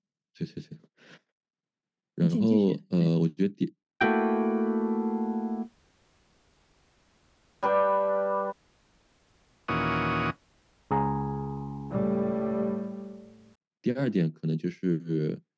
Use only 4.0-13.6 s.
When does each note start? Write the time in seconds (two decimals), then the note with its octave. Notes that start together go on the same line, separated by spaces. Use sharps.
4.01 A3 A#3 E4 F#4 G5
7.63 G3 D4 B4 G5
9.68 D#2 A#2 E3 C#4 F#4 D#6
10.91 C#2 G#4 A#5
11.91 A2 G3